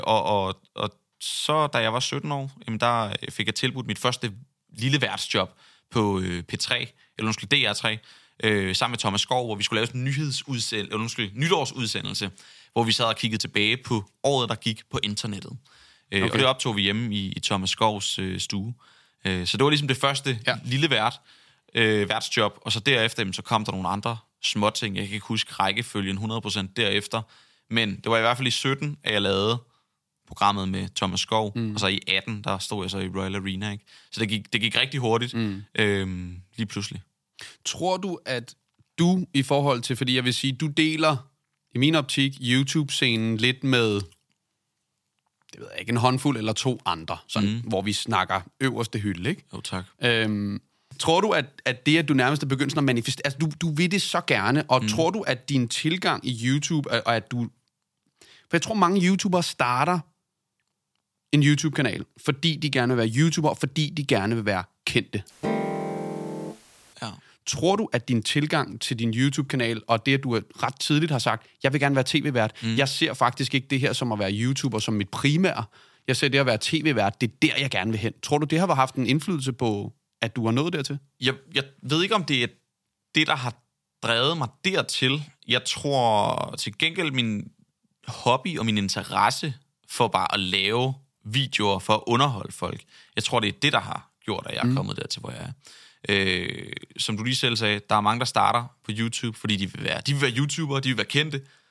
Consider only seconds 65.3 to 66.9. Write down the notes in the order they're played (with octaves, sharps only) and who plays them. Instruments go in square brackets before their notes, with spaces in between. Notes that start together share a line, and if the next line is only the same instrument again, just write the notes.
[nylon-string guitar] D#3 F3 G3 A3 C4